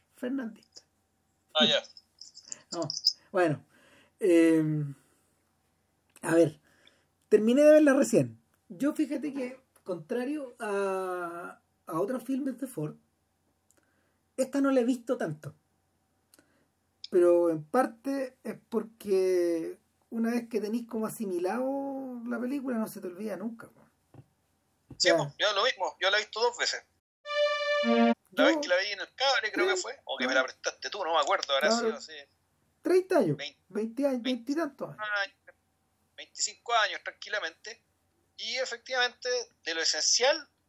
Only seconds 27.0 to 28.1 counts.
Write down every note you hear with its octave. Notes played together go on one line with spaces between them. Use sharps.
D5
A#3